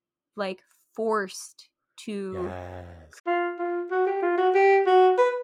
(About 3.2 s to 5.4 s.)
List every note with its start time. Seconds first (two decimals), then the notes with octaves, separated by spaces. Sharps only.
3.27 F4
3.59 F4
3.91 F#4
4.07 G4
4.22 F4
4.38 F#4
4.55 G4
4.86 F#4
5.18 B4